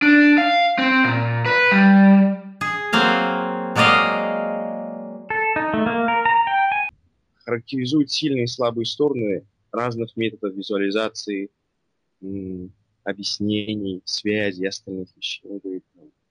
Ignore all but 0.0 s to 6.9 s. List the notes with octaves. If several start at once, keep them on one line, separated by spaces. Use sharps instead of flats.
D4
F5
C4
A#2
B4
G3
G#4
F#3 A#3 C4 F5
F#3 G#3 A#3 D5 D#5 F5
A4
D#4
A3
A#3
A#4
A#5
G5
G#5